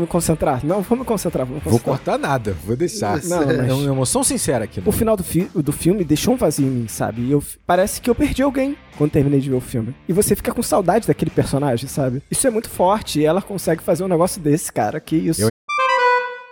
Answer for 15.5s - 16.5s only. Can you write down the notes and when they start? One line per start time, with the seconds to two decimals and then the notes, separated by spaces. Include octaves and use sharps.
15.69 D6
15.79 C5
15.88 B5
15.98 B4